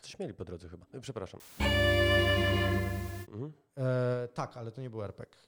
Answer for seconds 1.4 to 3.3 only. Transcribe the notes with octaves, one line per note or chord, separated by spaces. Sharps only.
C#2 G2 F4 D5